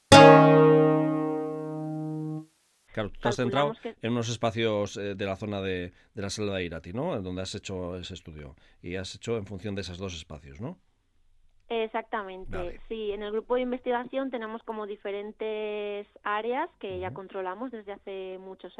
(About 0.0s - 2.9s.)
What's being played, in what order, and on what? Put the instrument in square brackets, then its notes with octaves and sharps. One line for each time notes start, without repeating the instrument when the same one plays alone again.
[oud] D#3 C#4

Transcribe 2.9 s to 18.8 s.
Claro, tú has centrado en unos espacios eh, de la zona de, de la selva de Irati, ¿no? Donde has hecho ese estudio. Y has hecho en función de esos dos espacios, ¿no? Exactamente, sí. En el grupo de investigación tenemos como diferentes áreas que ya controlamos desde hace muchos